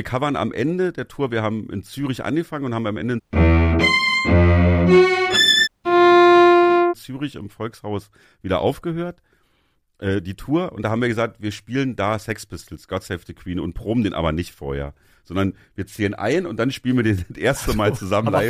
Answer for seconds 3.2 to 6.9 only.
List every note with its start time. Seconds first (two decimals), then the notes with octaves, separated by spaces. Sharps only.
3.34 E2
3.83 C6
4.27 F2
4.90 F#4
5.35 A6
5.90 F4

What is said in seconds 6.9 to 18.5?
Zürich im Volkshaus wieder aufgehört, äh, die Tour, und da haben wir gesagt, wir spielen da Sex Pistols, God Save the Queen und proben den aber nicht vorher, sondern wir zählen ein und dann spielen wir den das erste Mal zusammen Aber live.